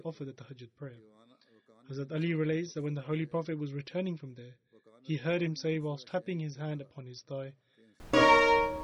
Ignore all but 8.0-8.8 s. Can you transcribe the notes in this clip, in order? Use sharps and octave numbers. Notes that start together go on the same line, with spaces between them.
D#4 A#4 C#5